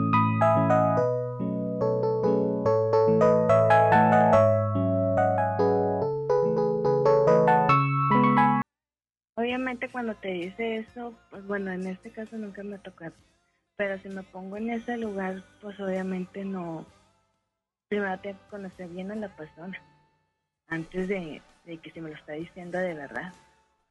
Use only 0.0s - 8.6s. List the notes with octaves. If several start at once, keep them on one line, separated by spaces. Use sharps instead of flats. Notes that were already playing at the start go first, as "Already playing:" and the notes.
Already playing: A2 E3 A3 C#4 D#6
A2 B5 D#6
E5 G#5
E3 A3 C#4
D#5 F#5
B2 B4 D#5
F#3 A3 C#4
B2 A4 C#5
A4
F#3 A3 C#4 G#4 B4
A2 A4 C#5
A4 C#5
E3 A3
B4 D#5
A2 C#5 E5
E5 G#5
E3 A3 F#5 A5
D#5 F#5
G#2 C#5 E5
F#3 C#4
G#2 D#5 F#5
E5 G#5
F#3 C#4 G#4 B4
C#3 A4
G#4 B4
E3 A3
G#4 B4
C#3 G#4 B4
A4 C#5
E3 A3 B4 D#5
F#5 A5
C#3 C#6 E6
G#3 B3 B5
C#6
G#5 B5